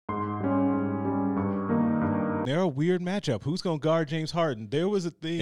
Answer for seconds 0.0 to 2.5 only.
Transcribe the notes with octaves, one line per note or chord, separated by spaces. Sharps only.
G#2 C6
G3 C#4
G#2
G3 C#4
G2 C#6
D#3 A#3 D#4
G2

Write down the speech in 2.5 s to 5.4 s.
They're a weird matchup. Who's going to guard James Harden? There was a thing.